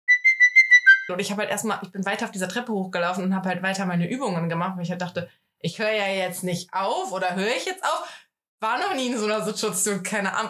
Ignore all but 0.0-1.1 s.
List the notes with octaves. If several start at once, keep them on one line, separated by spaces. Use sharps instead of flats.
B6
C7
B6
C7
B6
G6